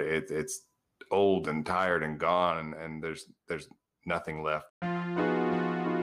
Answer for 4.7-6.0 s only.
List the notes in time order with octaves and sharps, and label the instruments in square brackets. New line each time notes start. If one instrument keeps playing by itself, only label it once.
[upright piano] F3 [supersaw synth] F4
[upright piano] B3 D#4 G#4 B4 [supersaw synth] F#4
[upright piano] F3 [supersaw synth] F#4
[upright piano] B3 D#4 G#4 B4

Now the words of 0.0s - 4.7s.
It, it's old and tired and gone and, and there's there's nothing left.